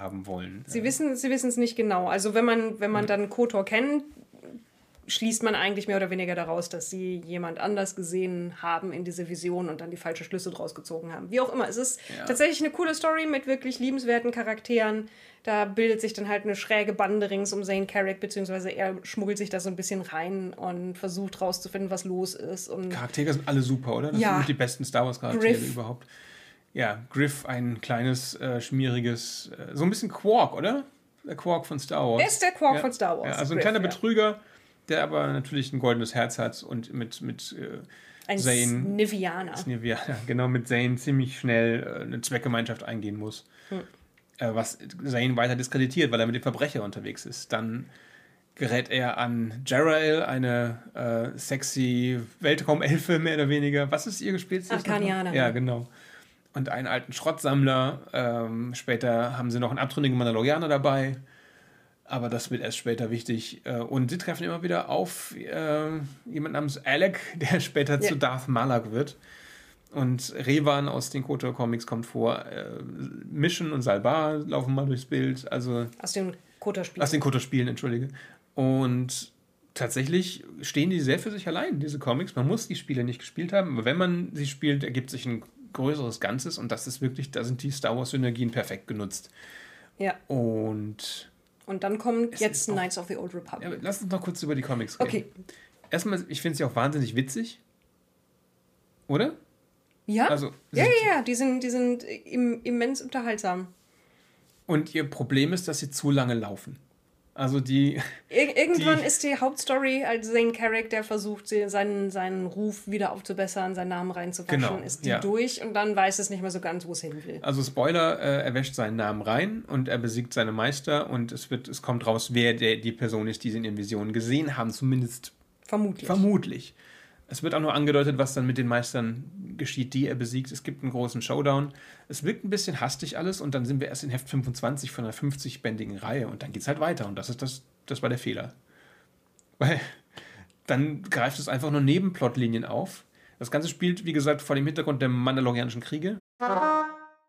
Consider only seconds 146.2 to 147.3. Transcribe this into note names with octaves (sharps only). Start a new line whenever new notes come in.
B3
G3
F#3
D#4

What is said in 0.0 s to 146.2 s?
haben wollen. Sie wissen sie wissen es nicht genau. Also wenn man wenn man dann Kotor kennt, schließt man eigentlich mehr oder weniger daraus, dass sie jemand anders gesehen haben in diese Vision und dann die falsche Schlüsse draus gezogen haben. Wie auch immer, es ist ja. tatsächlich eine coole Story mit wirklich liebenswerten Charakteren. Da bildet sich dann halt eine schräge Bande rings um Zane Carrick, beziehungsweise er schmuggelt sich da so ein bisschen rein und versucht rauszufinden, was los ist. Und Charaktere sind alle super, oder? Das ja. sind die besten Star Wars Charaktere Griff. überhaupt. Ja, Griff, ein kleines, äh, schmieriges, äh, so ein bisschen Quark, oder? Der Quark von Star Wars. Er ist der Quark ja. von Star Wars. Ja, also ein Griff, kleiner Betrüger der aber natürlich ein goldenes Herz hat und mit, mit äh, ein Zane, Snivianer. Snivianer, genau, mit Zane ziemlich schnell äh, eine Zweckgemeinschaft eingehen muss. Hm. Äh, was Zane weiter diskreditiert, weil er mit dem Verbrecher unterwegs ist. Dann gerät er an Jerael, eine äh, sexy Weltraumelfe, mehr oder weniger. Was ist ihr gespielt? Arkanianer. Ja, genau. Und einen alten Schrottsammler. Ähm, später haben sie noch einen abtrünnigen Mandalorianer dabei. Aber das wird erst später wichtig. Äh, und sie treffen immer wieder auf äh, jemanden namens Alec, der später ja. zu Darth Malak wird. Und Revan aus den Kotor Comics kommt vor. Äh, Mission und Salbar laufen mal durchs Bild. Also aus den Kotor Spielen. Aus den Kotor Spielen, entschuldige. Und tatsächlich stehen die sehr für sich allein, diese Comics. Man muss die Spiele nicht gespielt haben, aber wenn man sie spielt, ergibt sich ein größeres Ganzes und das ist wirklich, da sind die Star Wars Synergien perfekt genutzt. Ja. Und und dann kommt jetzt Knights of the Old Republic. Ja, lass uns noch kurz über die Comics reden. Okay. Erstmal, ich finde sie auch wahnsinnig witzig. Oder? Ja. Also, ja, ja, ja, die sind, die sind immens unterhaltsam. Und ihr Problem ist, dass sie zu lange laufen. Also die. Ir irgendwann die, ist die Hauptstory als Zane Carrick, der versucht, seinen, seinen Ruf wieder aufzubessern, seinen Namen reinzuwaschen, genau, ist die ja. durch und dann weiß es nicht mehr so ganz, wo es hin will. Also Spoiler, äh, er wäscht seinen Namen rein und er besiegt seine Meister und es wird, es kommt raus, wer der, die Person ist, die sie in ihren Visionen gesehen haben, zumindest vermutlich. Vermutlich. Es wird auch nur angedeutet, was dann mit den Meistern geschieht, die er besiegt. Es gibt einen großen Showdown. Es wirkt ein bisschen hastig alles und dann sind wir erst in Heft 25 von einer 50-bändigen Reihe und dann geht es halt weiter und das ist das, das war der Fehler. Weil dann greift es einfach nur Nebenplotlinien auf. Das Ganze spielt, wie gesagt, vor dem Hintergrund der Mandalorianischen Kriege.